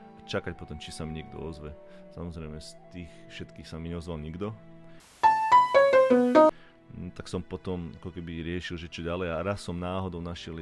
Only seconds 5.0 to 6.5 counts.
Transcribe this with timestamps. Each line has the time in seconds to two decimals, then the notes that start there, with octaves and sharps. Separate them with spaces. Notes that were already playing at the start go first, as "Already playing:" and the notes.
5.23 A5
5.52 B5
5.74 C#5
5.93 C5
6.10 B3
6.35 D#4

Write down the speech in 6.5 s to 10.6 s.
hm, tak som potom ako keby riešil, že čo ďalej a raz som náhodou našiel